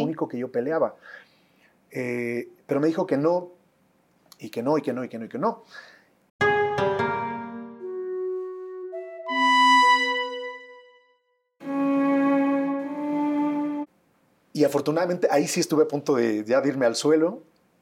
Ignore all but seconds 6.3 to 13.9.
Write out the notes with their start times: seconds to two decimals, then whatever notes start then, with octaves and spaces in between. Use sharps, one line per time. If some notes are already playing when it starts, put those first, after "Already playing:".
6.41 G#4
6.78 G3
6.99 A#3
7.80 F#4
8.92 E5
9.29 C4 B5
9.81 B4
11.66 C#4
12.85 D4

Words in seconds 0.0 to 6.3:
lo único que yo peleaba. Eh, pero me dijo que no, y que no, y que no, y que no, y que no.